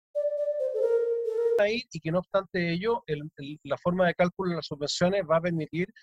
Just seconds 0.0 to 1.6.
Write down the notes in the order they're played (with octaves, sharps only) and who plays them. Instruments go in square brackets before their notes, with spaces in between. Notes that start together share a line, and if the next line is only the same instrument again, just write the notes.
[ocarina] D5
D5
C5
A4
A#4
A4
A#4